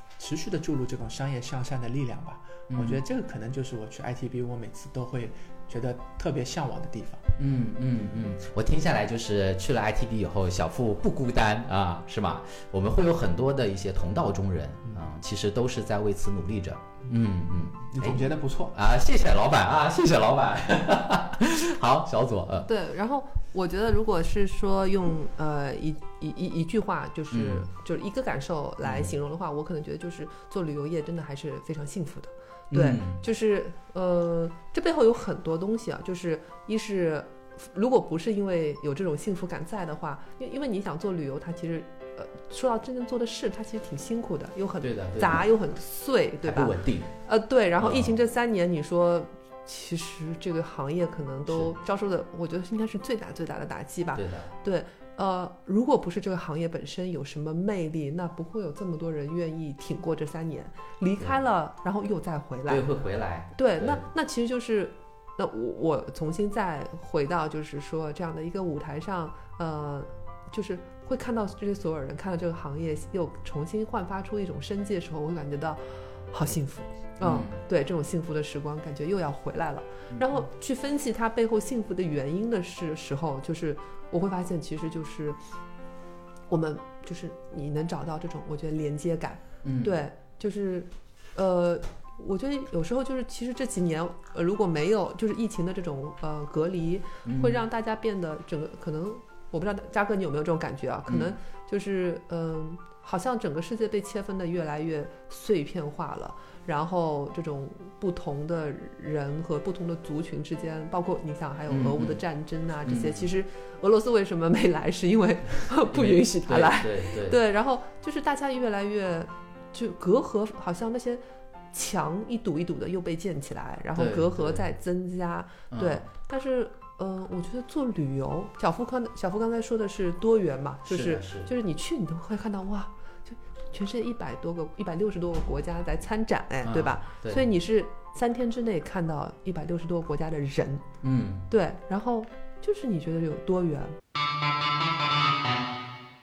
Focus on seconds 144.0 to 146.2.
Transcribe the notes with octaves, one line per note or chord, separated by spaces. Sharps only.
D3
D3
D3
E3
D3
D3
C#3
B2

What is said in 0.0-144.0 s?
持续的注入这种商业向善的力量吧。嗯我觉得这个可能就是我去 ITB 我每次都会 觉得特别向往的地方。嗯嗯嗯，我听下来就是去了 ITB 以后，小付不孤单啊，是吗？我们会有很多的一些同道中人，啊，其实都是在为此努力着。嗯嗯，你总结的不错，啊，谢谢老板啊， 谢谢老板。好，小左，呃，对，然后我觉得，如果是说用呃一一一一句话，就是、嗯就是一个感受来形容的话，我可能觉得就是做旅游业真的还是非常幸福的。对，嗯就是呃，这背后有很多东西啊，就是一是。如果不是因为有这种幸福感在的话，因因为你想做旅游，它其实，呃，说到真正做的事，它其实挺辛苦的，又很杂又很碎，对吧不？稳定。呃，对，然后疫情嗯这三年，你说其实这个行业可能都遭受的，我觉得应该是最大最大的打击吧。对的，对，呃，如果不是这个行业本身有什么魅力，那不会有这么多人愿意挺过这三年，离开了，然后又再回来对，。会回来。对，那那其实就是，那我我重新再回到就是说这样的一个舞台上，呃，就是会看到这些所有人看到这个行业又重新焕发出一种生机的时候，我会感觉到好幸福。嗯，嗯对，这种幸福的时光感觉又要回来了。然后去分析它背后幸福的原因的是时候，就是我会发现其实就是我们就是你能找到这种我觉得连接感。嗯，对，就是，呃，我觉得有时候就是，其实这几年，呃，如果没有就是疫情的这种呃隔离，嗯会让大家变得整个可能，我不知道嘉哥你有没有这种感觉啊？可能就是嗯、好像整个世界被切分的越来越碎片化了，然后这种不同的人和不同的族群之间，包括你想还有嗯俄乌的嗯战争啊、这些，嗯其实俄罗斯为什么没来，是因为不允许他来。对对对，对，然后就是大家越来越就隔阂，好像那些墙一堵一堵的又被建起来，然后隔阂在增加。嗯对，但是嗯，我觉得做旅游，小付刚小付刚才说的是多元嘛，就是就是你去你都会看到哇，就全世界一百多个、一百六十多个国家在参展，哎，嗯对吧？对所以你是三天之内看到一百六十多个国家的人，嗯对，然后就是你觉得有多元、